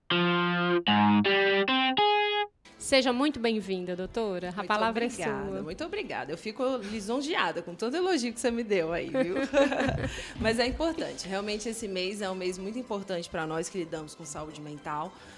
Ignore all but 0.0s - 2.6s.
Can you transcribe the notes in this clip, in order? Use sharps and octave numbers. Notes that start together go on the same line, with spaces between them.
F3
G#2
G3
C4
G#4